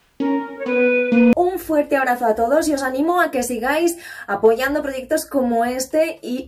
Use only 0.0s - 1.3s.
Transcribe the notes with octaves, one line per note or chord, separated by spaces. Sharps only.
C#4 A#4
C#5
B3 B4
A#3 B4